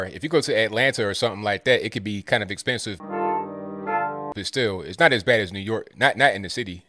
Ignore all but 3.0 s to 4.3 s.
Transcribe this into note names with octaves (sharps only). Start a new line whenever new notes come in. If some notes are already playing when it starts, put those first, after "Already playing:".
Already playing: G2 D#3 G3
F4 A4
G2 D3 F3 F4 A4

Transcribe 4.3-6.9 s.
but still, it's not as bad as New York. Not not in the city.